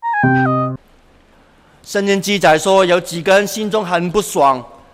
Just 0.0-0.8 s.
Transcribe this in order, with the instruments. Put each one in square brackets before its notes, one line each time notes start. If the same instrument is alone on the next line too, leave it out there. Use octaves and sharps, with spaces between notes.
[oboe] A#5
G#5
[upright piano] C3 [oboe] G5
[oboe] D#5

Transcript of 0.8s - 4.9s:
圣经记载说，有几个人心中很不爽，